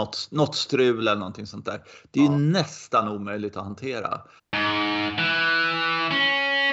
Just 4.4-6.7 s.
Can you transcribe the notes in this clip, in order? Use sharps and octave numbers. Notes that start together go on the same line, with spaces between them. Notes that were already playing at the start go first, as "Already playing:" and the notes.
G#2
E3
C#4